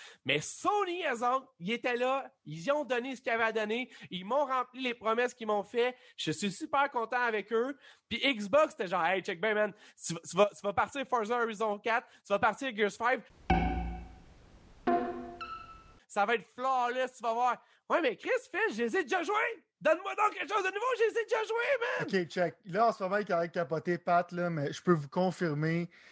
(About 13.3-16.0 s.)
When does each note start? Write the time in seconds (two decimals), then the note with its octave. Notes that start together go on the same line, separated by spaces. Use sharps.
13.50 A#1 F2 F#5 C#7 E7
14.87 B3 F4
15.41 E6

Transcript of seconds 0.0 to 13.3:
Mais Sony, eux autres, ils étaient là, ils ont donné ce qu'ils avaient à donner, ils m'ont rempli les promesses qu'ils m'ont fait, je suis super content avec eux. Puis Xbox, c'était genre, hey, check ben, man, tu, vas- tu vas, tu vas partir Forza Horizon 4, tu vas partir Gears 5,